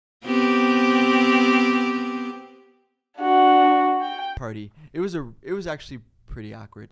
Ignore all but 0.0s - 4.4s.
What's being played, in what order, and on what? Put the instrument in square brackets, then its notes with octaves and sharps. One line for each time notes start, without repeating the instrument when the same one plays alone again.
[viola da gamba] B3 C4 G4
[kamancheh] D4 F#4
G5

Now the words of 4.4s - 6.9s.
party. It was a. It was actually pretty awkward.